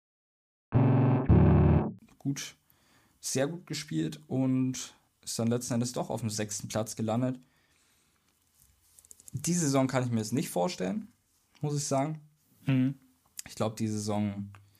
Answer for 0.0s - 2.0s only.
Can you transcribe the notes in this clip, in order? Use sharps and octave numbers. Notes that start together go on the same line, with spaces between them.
A#2 C#3
E2 A2 D3 F#3